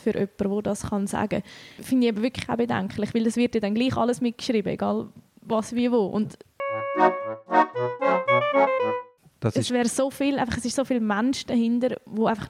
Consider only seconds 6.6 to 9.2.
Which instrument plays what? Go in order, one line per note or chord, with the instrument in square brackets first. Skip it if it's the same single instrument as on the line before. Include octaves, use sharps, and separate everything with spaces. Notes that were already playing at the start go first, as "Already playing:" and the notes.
Already playing: [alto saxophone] C#5
[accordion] A2
F#3 A#3 D#4 F#4
A2
F#3 A#3 D#4 F#4
[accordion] B2 [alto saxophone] B4
[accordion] F#3 A3 C#4 [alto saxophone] C5
[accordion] B2 [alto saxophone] C#5
[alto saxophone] D5
[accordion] F#3 A3 C#4 [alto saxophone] C#5
[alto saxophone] C5
[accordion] A2 [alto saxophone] B4